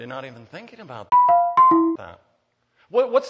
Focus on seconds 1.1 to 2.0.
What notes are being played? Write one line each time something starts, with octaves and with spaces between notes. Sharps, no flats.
B5
F5
C6
E4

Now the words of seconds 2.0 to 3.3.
that? What, what's